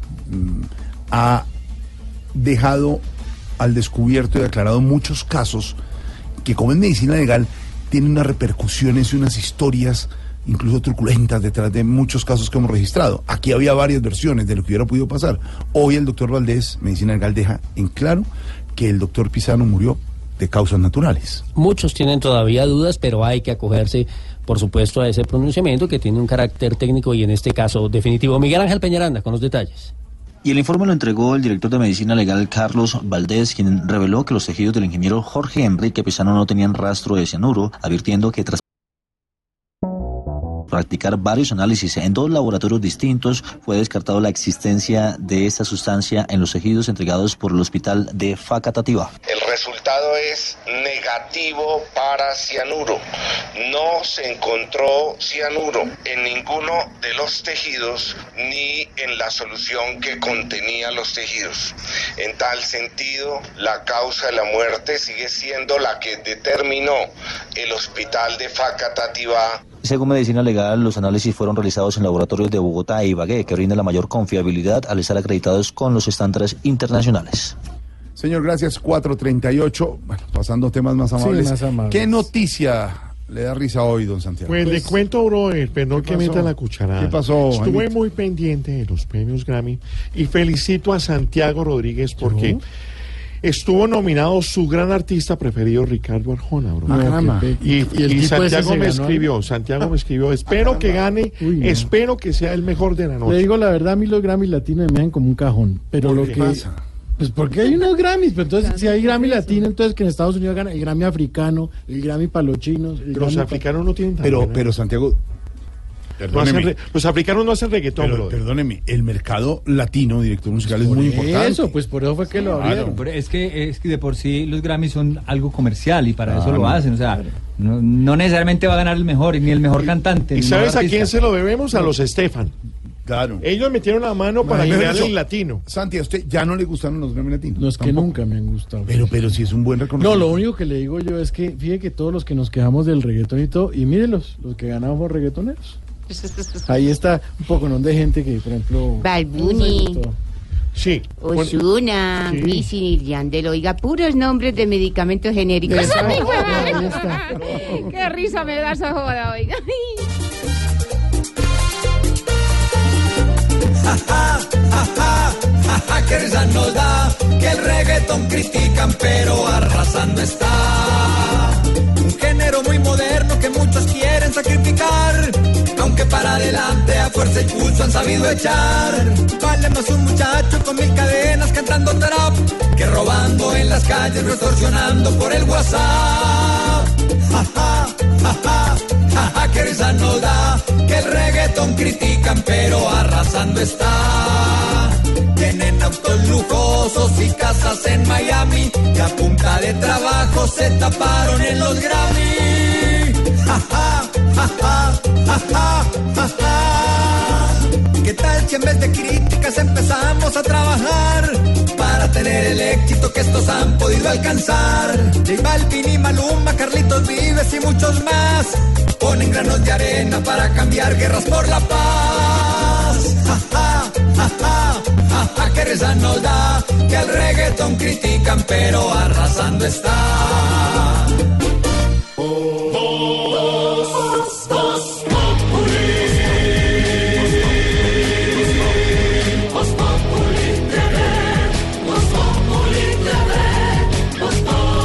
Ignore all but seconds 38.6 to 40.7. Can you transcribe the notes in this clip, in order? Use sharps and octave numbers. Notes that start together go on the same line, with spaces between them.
F#3
B1
D2
E2